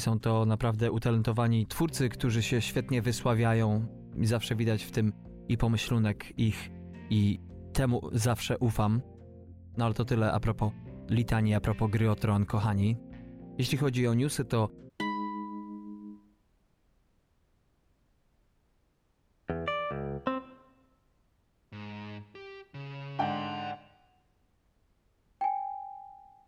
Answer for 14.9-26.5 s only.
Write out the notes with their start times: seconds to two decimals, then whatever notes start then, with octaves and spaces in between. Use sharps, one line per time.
15.00 G#3 D#4 B5
19.50 E2
19.68 D5
19.91 C#2
20.27 C4
21.72 G#2
22.35 G4
22.74 C#3
23.19 G#2 D3 G5 A5 C6
25.41 G5 G#5